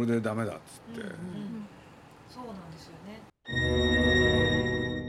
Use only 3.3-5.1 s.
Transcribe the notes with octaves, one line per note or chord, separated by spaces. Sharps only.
G1 D#2 B2 A#6